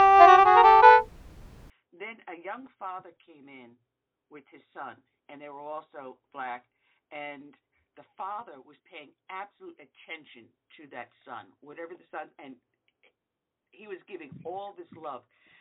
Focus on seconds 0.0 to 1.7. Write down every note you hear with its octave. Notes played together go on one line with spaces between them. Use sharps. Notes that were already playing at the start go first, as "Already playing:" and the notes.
Already playing: G4
F4
F#4
G4
F#4 G#4
A#4
G4 A4
A4 B4